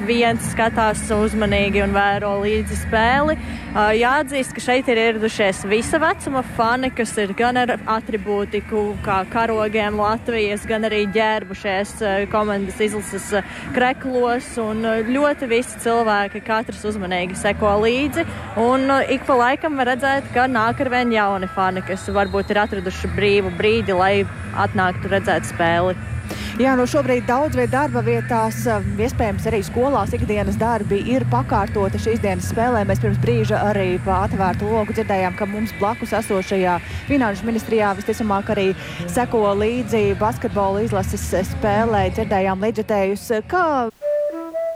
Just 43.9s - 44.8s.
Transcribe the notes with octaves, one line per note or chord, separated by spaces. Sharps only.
D5
E4
E5